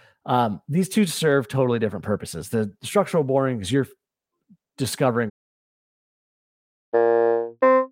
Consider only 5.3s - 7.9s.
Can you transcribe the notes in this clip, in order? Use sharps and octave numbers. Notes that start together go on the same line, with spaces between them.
A#2
C4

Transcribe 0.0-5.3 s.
um, these two serve totally different purposes. The structural borings, you're discovering